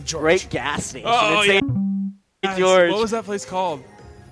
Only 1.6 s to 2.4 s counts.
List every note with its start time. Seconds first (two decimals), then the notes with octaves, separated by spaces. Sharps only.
1.61 C#4
1.68 B2
1.75 G3